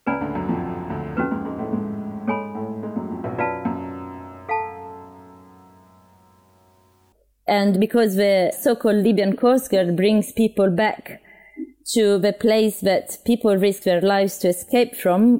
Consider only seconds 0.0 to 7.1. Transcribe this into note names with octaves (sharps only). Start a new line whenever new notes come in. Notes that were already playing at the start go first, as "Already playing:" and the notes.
C#2 C#3 B4 D5 G#5 B5
D2 D3
F#2 F#3
F2 F3
D2 D3
F2 F3 C#4 F#4 B4
G#2 G#3
G#2 G#3
A2 A3
G#2 G#3
G#2 G#3 A4 C#5 G#5 B5
A2 A3
G#2 G#3
F#2 F#3
F2 F3
B1 B2
F#2 F#3 F4 B4 D5 F5 A5
F#2 F#3
A4 F5 A5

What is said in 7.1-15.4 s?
And because the so-called Libyan Coast Guard brings people back to the place that people risk their lives to escape from,